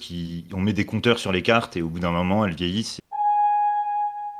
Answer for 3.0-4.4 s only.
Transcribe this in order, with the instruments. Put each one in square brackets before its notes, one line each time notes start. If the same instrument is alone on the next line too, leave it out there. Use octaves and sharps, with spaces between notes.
[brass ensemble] G#5